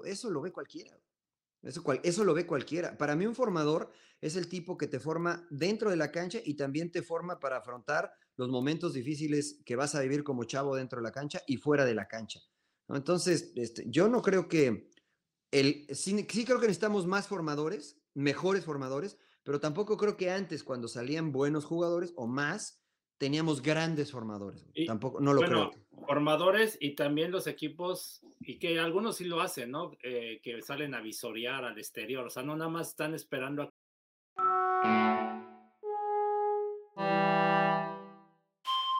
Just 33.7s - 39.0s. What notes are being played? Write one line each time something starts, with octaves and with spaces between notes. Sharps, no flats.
F#4 E6
A2
G#4
E3 G3
C6